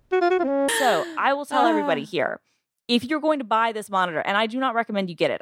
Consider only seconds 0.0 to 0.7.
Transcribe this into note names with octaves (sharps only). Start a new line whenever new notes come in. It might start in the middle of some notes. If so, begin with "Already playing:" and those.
F#4
F4
F#4
F4
C4
C#4